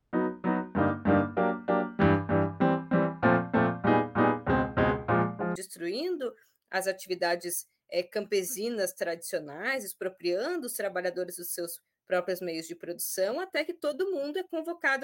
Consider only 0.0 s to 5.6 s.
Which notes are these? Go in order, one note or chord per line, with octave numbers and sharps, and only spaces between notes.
F#3 B3 D#4 F#4
F#3 B3 D#4 F#4
G2 D3 G3 A#3 D#4
G2 D3 G3 A#3 D#4
F#3 A#3 D4 G4
F#3 A#3 D4 G4
G2 E3 G3
G2 E3 G3
E3 G3 C4
E3 G3 C4
A#2 F3 A3 C4
A#2 F3 A3 C4
A#2 G3 B3 D#4 G#4
A#2 G3 B3 D#4 G#4
C#2 B2 G#3 C4
C#2 B2 G#3 C4
A#2 F3 G#3
F3 G#3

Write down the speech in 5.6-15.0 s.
destruindo as atividades é, campesinas tradicionais, expropriando os trabalhadores dos seus próprios meios de produção, até que todo mundo é convocado